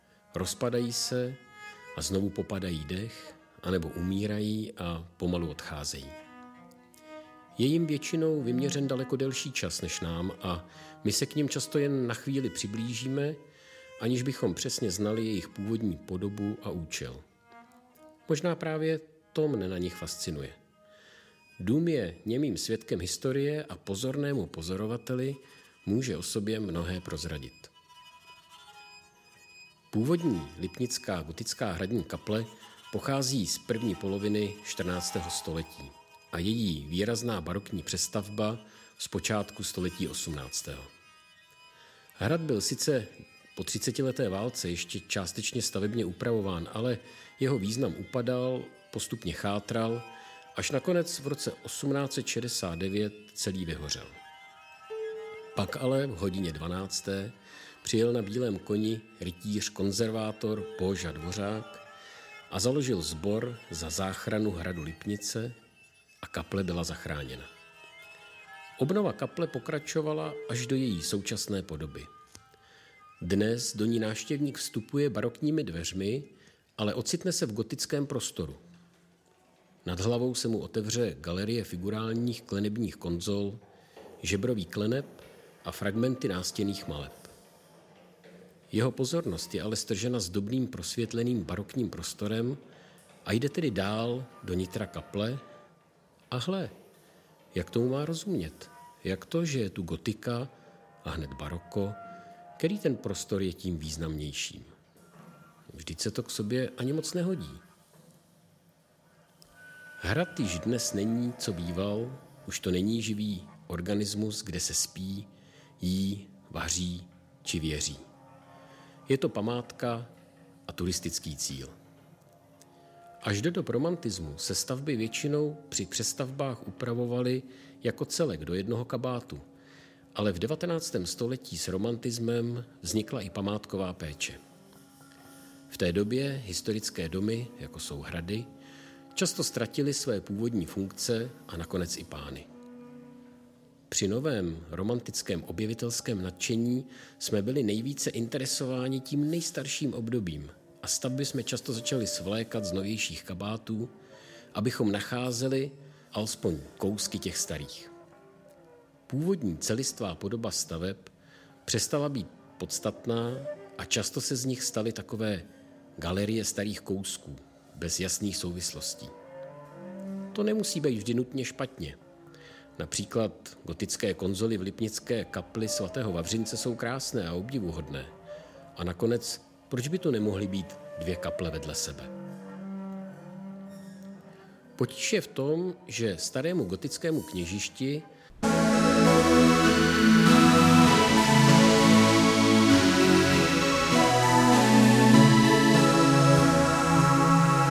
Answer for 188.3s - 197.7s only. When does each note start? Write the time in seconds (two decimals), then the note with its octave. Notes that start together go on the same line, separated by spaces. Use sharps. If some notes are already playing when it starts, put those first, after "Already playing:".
188.43 E2 E3 A3 C#4
188.73 E6
189.04 E2 E3 B3 E4 C#6
189.34 E6
189.64 E2 E3 A3 F#6
189.95 F#6
190.25 F#2 E3 B3 E4 E6
190.56 E6
190.86 E2 C#3 A3 E4 B5
191.16 A5
191.47 A2 E3 A3 C#4 E4 B5
191.78 C#6
192.08 A2 A3 C#4 E4
192.69 F#2 C#3 F#3 C#4 E4 F#6
192.99 E6
193.30 E2 E3 C#4 E6
193.61 C#6
193.91 B2 B3 E4 B5
194.22 A5
194.52 B2 A3 C#4 A5
194.83 A5
195.13 C#3 A3 E4 B5
195.44 A5
195.73 C#3 E3 C#4 E4 E6
196.34 E2 E3 C#4 E4
196.65 E6
196.96 C#3 E3 C#4 E6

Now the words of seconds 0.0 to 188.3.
rozpadají se a znovu popadají dech, anebo umírají a pomalu odcházejí. Je jim většinou vyměřen daleko delší čas než nám a my se k ním často jen na chvíli přiblížíme, aniž bychom přesně znali jejich původní podobu a účel. Možná právě to mne na nich fascinuje. Dům je němým svědkem historie a pozornému pozorovateli může o sobě mnohé prozradit. Původní lipnická gotická hradní kaple pochází z první poloviny 14. století a její výrazná barokní přestavba z počátku století 18. Hrad byl sice po 30-leté válce ještě částečně stavebně upravován, ale jeho význam upadal, postupně chátral, až nakonec v roce 1869 celý vyhořel. Pak ale v hodině 12. přijel na bílém koni rytíř konzervátor Boža Dvořák a založil sbor za záchranu hradu Lipnice a kaple byla zachráněna. Obnova kaple pokračovala až do její současné podoby. Dnes do ní návštěvník vstupuje barokními dveřmi, ale ocitne se v gotickém prostoru. Nad hlavou se mu otevře galerie figurálních klenebních konzol, žebrový kleneb a fragmenty nástěných maleb. Jeho pozornost je ale stržena dobrým prosvětleným barokním prostorem a jde tedy dál do nitra kaple a hle, jak tomu má rozumět? Jak to, že je tu gotika a hned baroko, který ten prostor je tím významnějším? Vždyť se to k sobě ani moc nehodí. Hrad již dnes není, co býval, už to není živý organismus, kde se spí, jí, vaří či věří. Je to památka a turistický cíl. Až do dob romantismu se stavby většinou při přestavbách upravovaly jako celek do jednoho kabátu, ale v 19. století s romantismem vznikla i památková péče. V té době historické domy, jako jsou hrady, často ztratily své původní funkce a nakonec i pány. Při novém romantickém objevitelském nadšení jsme byli nejvíce interesováni tím nejstarším obdobím a stavby jsme často začali svlékat z novějších kabátů, abychom nacházeli alespoň kousky těch starých. Původní celistvá podoba staveb přestala být podstatná a často se z nich staly takové galerie starých kousků, bez jasných souvislostí. To nemusí být vždy nutně špatně– Například gotické konzoly v Lipnické kapli svatého Vavřince jsou krásné a obdivuhodné. A nakonec, proč by to nemohly být dvě kaple vedle sebe? Potíž je v tom, že starému gotickému kněžišti